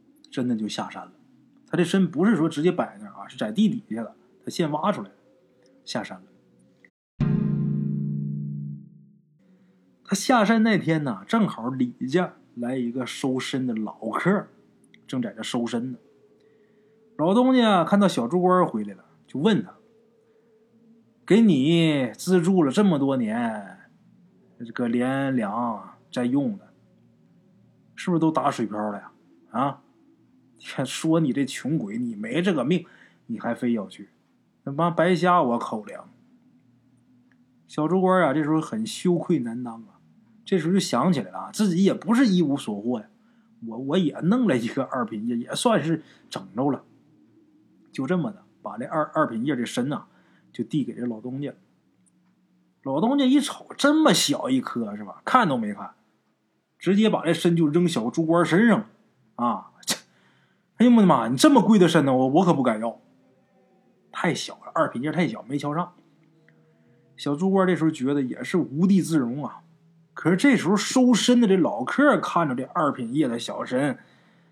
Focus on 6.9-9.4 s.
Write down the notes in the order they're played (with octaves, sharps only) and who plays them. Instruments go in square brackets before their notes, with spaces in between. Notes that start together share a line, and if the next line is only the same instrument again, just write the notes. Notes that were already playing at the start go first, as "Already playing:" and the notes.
[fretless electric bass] D3 F3 G#3 A#3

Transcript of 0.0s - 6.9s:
真的就下山了。他这参不是说直接摆那啊，是在地底下的，他先挖出来，下山了。